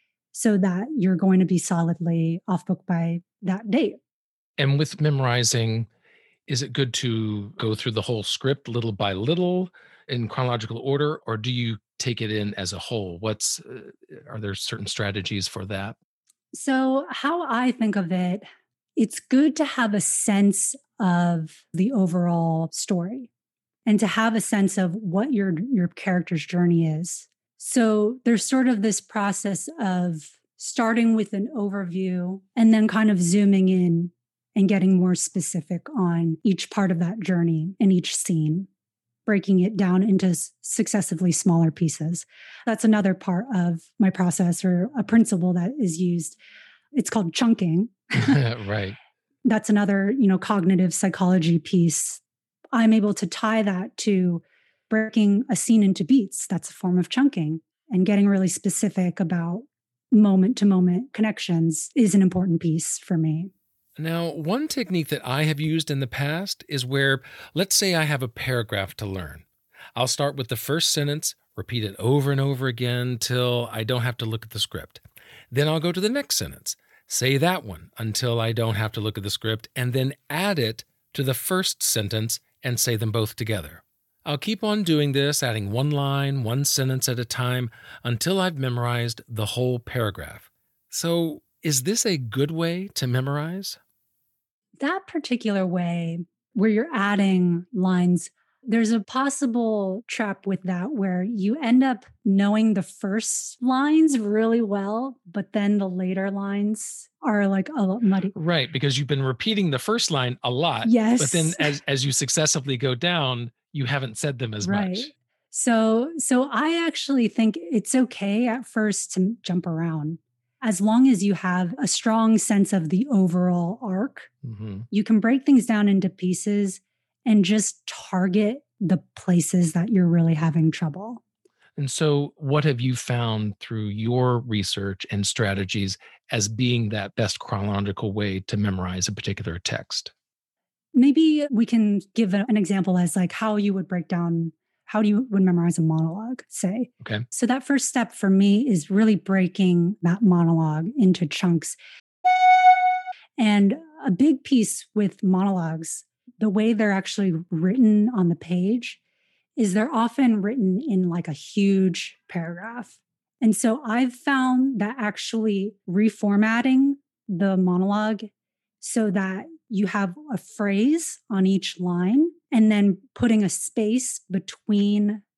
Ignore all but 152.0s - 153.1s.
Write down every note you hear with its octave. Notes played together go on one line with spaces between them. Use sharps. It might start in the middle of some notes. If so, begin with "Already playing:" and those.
F#5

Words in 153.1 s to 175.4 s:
And a big piece with monologues, the way they're actually written on the page is they're often written in like a huge paragraph. And so I've found that actually reformatting the monologue so that you have a phrase on each line and then putting a space between